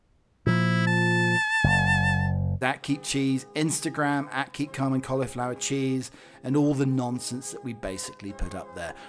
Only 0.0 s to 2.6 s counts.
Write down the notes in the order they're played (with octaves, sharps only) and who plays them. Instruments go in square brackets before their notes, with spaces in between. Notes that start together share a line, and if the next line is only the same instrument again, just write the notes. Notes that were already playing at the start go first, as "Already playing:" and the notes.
[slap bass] A#2 F3 [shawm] E4
[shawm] A5
[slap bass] F#1